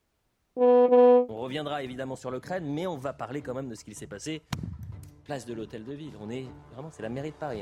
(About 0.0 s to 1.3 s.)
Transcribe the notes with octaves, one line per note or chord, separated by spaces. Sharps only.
B3
B3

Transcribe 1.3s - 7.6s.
On reviendra évidemment sur l'Ukraine, mais on va parler quand même de ce qui s'est passé place de l'hôtel de ville. On est vraiment, c'est la mairie de Paris.